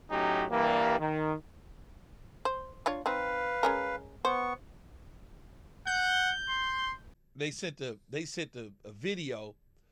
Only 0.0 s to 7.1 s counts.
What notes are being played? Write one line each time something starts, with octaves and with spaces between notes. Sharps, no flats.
A2 F#3 C#4 D#4 G4
G2 E3 G3 A#3
D#3
C5
D4 F4 C#5
C4 D#4 B4 F5
G#3 C#4 A#4
B3 C5 C#6
F#5 G6
C6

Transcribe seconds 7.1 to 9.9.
they sent a they sent a, a video